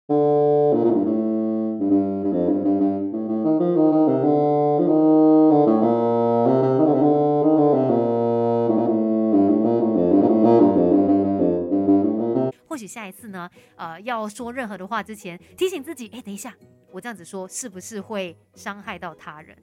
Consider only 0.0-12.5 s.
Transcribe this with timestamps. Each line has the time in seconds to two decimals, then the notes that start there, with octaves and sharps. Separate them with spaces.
0.10 D3
0.73 A#2
0.85 A#2
0.90 A2
0.95 G2
1.06 A2
1.80 G2
1.91 G2
2.25 G2
2.33 F2
2.49 G2
2.65 G2
2.80 G2
3.13 A2
3.28 A2
3.45 D#3
3.60 F3
3.76 D#3
3.92 D#3
4.08 C3
4.24 D3
4.79 F3
4.87 D#3
5.51 D3
5.67 A2
5.83 A#2
6.47 C3
6.62 C3
6.78 D#3
6.86 D3
6.94 C3
7.02 D3
7.42 D#3
7.58 D3
7.74 C3
7.90 A#2
8.69 A2
8.78 A#2
8.86 A2
9.33 G2
9.49 A2
9.65 A#2
9.80 A2
9.96 F2
10.12 G2
10.22 A#2
10.28 A2
10.44 A#2
10.60 G2
10.76 F2
10.92 G2
11.08 G2
11.24 G2
11.40 F2
11.71 G2
11.87 G2
12.03 A2
12.19 A#2
12.35 C3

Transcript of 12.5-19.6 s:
或许下一次呢，呃，要说任何的话之前，提醒自己，哎，等一下。我这样子说是不是会伤害到他人？